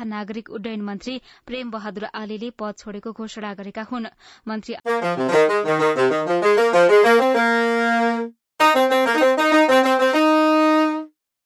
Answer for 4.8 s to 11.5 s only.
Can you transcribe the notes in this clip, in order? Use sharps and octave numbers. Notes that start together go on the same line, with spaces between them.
A#3
F3
C3
F3
D#3
G#3
D#3
D#3
C3
D#3
F3
G#3
A#3
F3
G#3
A#3
C4
A#3
D#4
C4
C4
A#3
D#4
C4
D#4
D#4
C4
C4
C4
D#4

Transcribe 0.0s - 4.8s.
नागरिक उड्डयन मन्त्री प्रेम बहादुर आलेले पद छोडेको घोषणा गरेका हुन्। मन्त्री